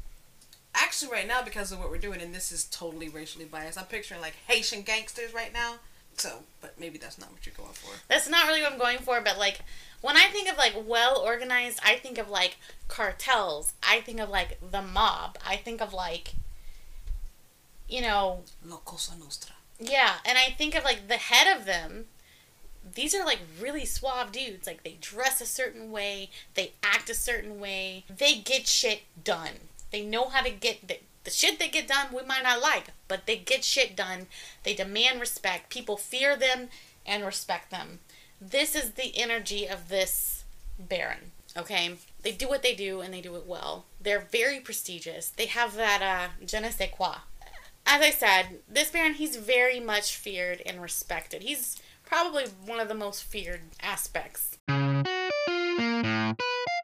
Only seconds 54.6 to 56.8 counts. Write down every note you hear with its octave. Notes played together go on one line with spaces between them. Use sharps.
C#3
F#4
D5
F4
A#3
A2
B4
F5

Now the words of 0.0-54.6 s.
Actually, right now, because of what we're doing, and this is totally racially biased, I'm picturing like Haitian gangsters right now. So, but maybe that's not what you're going for. That's not really what I'm going for, but like when I think of like well organized, I think of like cartels. I think of like the mob. I think of like you know, La Cosa Nostra. yeah, and I think of like the head of them. These are like really suave dudes. Like they dress a certain way, they act a certain way, they get shit done. They know how to get the, shit they get done. We might not like, but they get shit done. They demand respect. People fear them and respect them. This is the energy of this Baron. Okay, they do what they do and they do it well. They're very prestigious. They have that uh, je ne sais quoi as I said, this Baron, he's very much feared and respected. He's probably one of the most feared aspects.